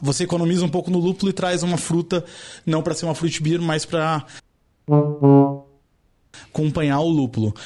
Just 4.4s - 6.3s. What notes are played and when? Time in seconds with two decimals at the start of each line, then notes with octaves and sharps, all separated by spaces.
4.89 D3
5.22 C#3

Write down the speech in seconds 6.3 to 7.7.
acompanhar o lúpulo.